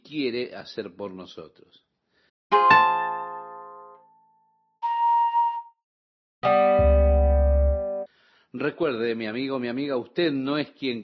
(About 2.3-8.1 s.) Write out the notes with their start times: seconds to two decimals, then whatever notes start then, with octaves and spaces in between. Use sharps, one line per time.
2.51 F4 G#4 C5
2.70 A5
4.82 A#5
6.43 G3 B3
6.79 C#2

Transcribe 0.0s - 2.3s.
quiere hacer por nosotros.